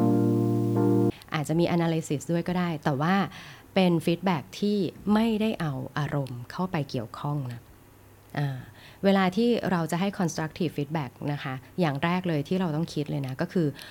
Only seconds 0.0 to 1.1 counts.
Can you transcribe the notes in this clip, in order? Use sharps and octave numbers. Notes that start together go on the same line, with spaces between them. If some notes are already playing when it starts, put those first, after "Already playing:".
Already playing: A#2 G3 A#3 D4 F4
A#2 G3 A#3 D4 F4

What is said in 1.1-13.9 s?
อาจจะมี analysis ด้วยก็ได้ แต่ว่า เป็น feedback ที่ ไม่ได้เอาอารมณ์เข้าไปเกี่ยวข้องนะ เวลาที่เราจะให้ constructive feedback นะคะ อย่างแรกเลยที่เราต้องคิดเลยนะ ก็คือ